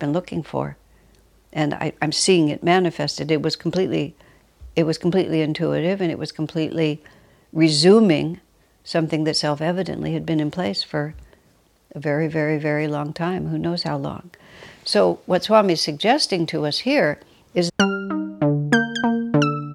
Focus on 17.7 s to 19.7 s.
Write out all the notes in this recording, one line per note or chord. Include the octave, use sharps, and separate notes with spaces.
G3 F6
D#4
D3
A#3 G6
G6
A#3
D3
E6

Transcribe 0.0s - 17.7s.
been looking for. And I, I'm seeing it manifested. It was completely it was completely intuitive and it was completely resuming something that self evidently had been in place for a very, very, very long time. Who knows how long? So, what Swami is suggesting to us here is